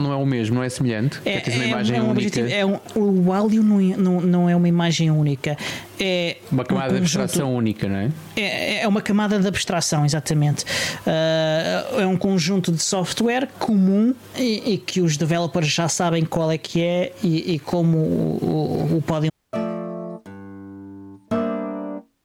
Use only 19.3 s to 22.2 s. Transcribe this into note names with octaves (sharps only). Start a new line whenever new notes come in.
F3 A3 D5 E5
G2
G3 A#3 B3 D4 C5 E5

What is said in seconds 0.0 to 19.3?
não é o mesmo, não é semelhante? É, é, uma imagem é um única. Objetivo, é um, o áudio não, não, não é uma imagem única. É uma camada um de abstração única, não é? é? É uma camada de abstração, exatamente. Uh, é um conjunto de software comum e, e, que os developers já sabem qual é que é e, e como o, o, o podem